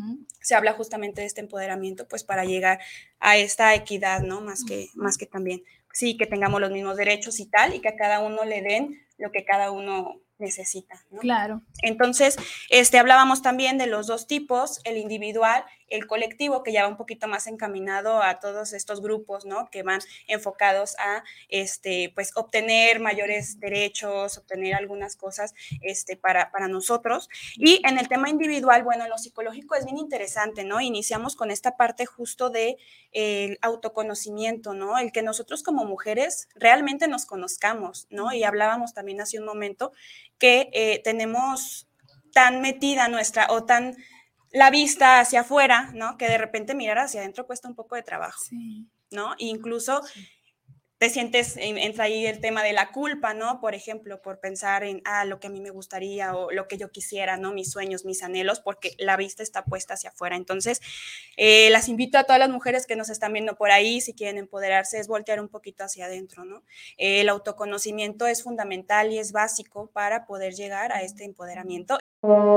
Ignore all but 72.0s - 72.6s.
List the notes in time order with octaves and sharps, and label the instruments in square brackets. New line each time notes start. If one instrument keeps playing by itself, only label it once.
[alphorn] G#3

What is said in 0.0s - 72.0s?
se habla justamente de este empoderamiento, pues para llegar a esta equidad, ¿no? Más que, más que también, sí, que tengamos los mismos derechos y tal, y que a cada uno le den lo que cada uno necesita. ¿no? Claro. Entonces, este, hablábamos también de los dos tipos, el individual el colectivo que ya va un poquito más encaminado a todos estos grupos, ¿no? Que van enfocados a, este, pues, obtener mayores derechos, obtener algunas cosas, este, para, para nosotros. Y en el tema individual, bueno, en lo psicológico es bien interesante, ¿no? Iniciamos con esta parte justo de el autoconocimiento, ¿no? El que nosotros como mujeres realmente nos conozcamos, ¿no? Y hablábamos también hace un momento que eh, tenemos tan metida nuestra o tan la vista hacia afuera, ¿no? Que de repente mirar hacia adentro cuesta un poco de trabajo, ¿no? incluso te sientes, entra ahí el tema de la culpa, ¿no? Por ejemplo, por pensar en, ah, lo que a mí me gustaría o lo que yo quisiera, ¿no? Mis sueños, mis anhelos, porque la vista está puesta hacia afuera. Entonces, eh, las invito a todas las mujeres que nos están viendo por ahí, si quieren empoderarse, es voltear un poquito hacia adentro, ¿no? el autoconocimiento es fundamental y es básico para poder llegar a este empoderamiento.